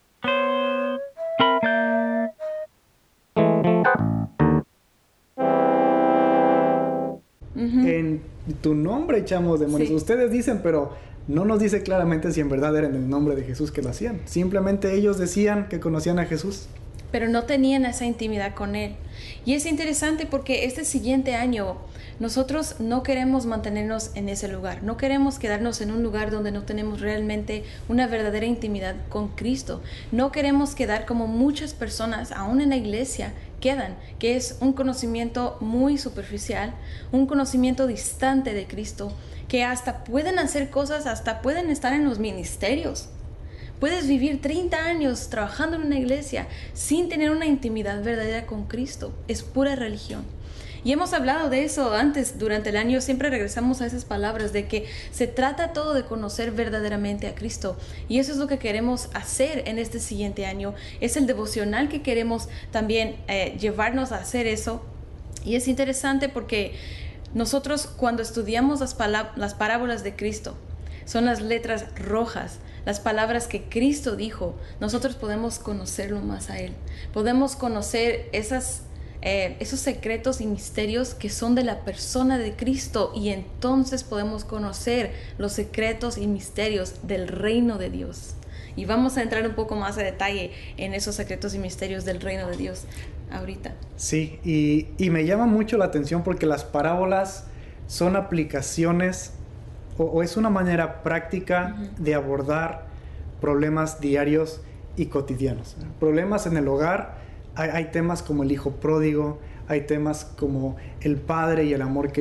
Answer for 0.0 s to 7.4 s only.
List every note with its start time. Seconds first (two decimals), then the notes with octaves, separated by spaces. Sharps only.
0.24 B3 C5 C#5
1.17 E5
1.40 C4 A#4 B5
1.63 A#3 D5 G6
2.39 D#5
3.37 E3 G#3 A3
3.64 F3 A3
3.84 G#4 B4 C5 F#5 G5 A5
3.99 A1
4.39 D#2 D3 A#5
5.40 E2 E3 G3 C4